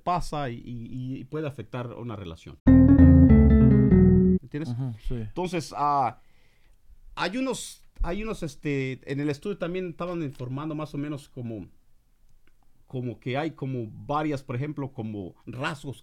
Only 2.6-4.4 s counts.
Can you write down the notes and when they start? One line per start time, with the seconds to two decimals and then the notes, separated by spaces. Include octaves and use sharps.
2.67 E1 C4
2.88 C#4
2.98 E2 C#3 C4
3.29 C#2 A3
3.50 A3
3.61 C3
3.71 G#3
3.91 E1 F#3